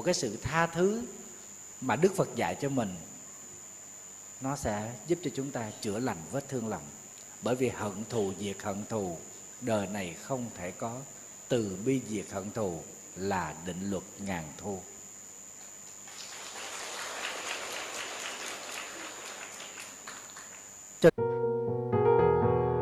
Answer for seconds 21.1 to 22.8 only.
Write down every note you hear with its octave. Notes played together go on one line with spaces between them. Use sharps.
B2 A#4
A#3
B2
B2 G#4
A#4
E2 G#4
B2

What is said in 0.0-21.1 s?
cái sự tha thứ mà đức phật dạy cho mình, nó sẽ giúp cho chúng ta chữa lành vết thương lòng. Bởi vì hận thù diệt hận thù, đời này không thể có. Từ bi diệt hận thù là định luật ngàn thu. Cho